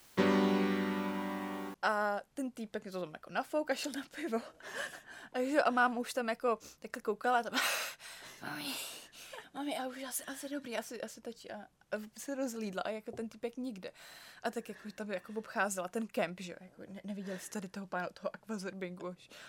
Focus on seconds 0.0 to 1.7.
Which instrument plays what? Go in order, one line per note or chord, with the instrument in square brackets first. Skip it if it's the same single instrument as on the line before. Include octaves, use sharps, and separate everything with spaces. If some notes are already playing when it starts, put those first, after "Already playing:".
[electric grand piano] G2 F#3 G3 B3 D4